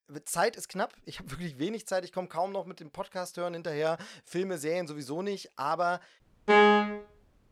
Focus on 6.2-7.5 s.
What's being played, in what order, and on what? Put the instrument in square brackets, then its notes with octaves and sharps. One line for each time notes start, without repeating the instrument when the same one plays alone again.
[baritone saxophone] G#3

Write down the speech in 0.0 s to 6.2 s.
Zeit ist knapp, ich habe wirklich wenig Zeit, ich komme kaum noch mit dem Podcast hören hinterher, Filme, Serien sowieso nicht, aber